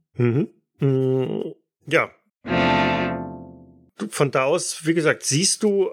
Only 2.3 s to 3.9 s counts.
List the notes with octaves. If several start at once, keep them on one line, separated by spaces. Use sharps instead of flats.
E2 C3 F3 A3 D4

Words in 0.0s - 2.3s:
mhm. Mm, ja,